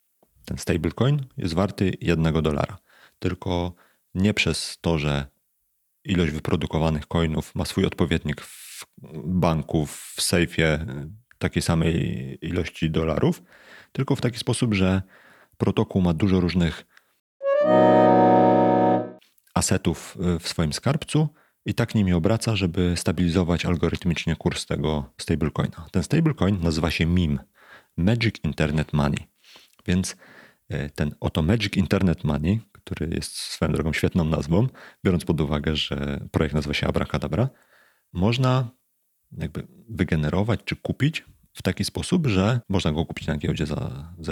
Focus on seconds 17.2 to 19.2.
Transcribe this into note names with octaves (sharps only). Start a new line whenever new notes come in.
C#5
D5
A#2 F#3 B3 D#4 D#5